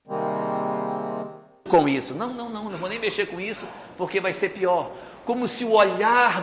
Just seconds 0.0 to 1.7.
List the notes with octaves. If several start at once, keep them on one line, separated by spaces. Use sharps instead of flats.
C3 D#3 G3 G#3 A#3 C4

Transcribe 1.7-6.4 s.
com isso. Não, não, não, não vou nem mexer com isso, porque vai ser pior. Como se o olhar